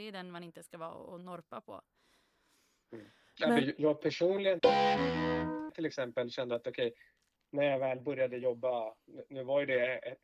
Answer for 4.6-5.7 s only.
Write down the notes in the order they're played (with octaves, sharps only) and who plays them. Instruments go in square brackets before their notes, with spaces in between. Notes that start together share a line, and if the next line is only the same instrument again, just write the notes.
[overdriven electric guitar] G#3 F4 [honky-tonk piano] B4 [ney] G5
[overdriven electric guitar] E2 [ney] C#4
[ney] D#4